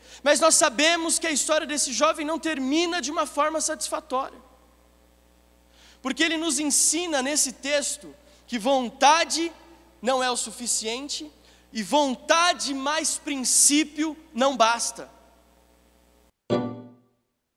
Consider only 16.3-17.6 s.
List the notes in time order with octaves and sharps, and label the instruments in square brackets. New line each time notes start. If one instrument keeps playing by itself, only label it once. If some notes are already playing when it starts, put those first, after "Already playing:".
[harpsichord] A#2 G3 B3 D4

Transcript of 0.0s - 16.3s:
mas nós sabemos que a história desse jovem não termina de uma forma satisfatória. Porque ele nos ensina nesse texto que vontade não é o suficiente e vontade mais princípio não basta.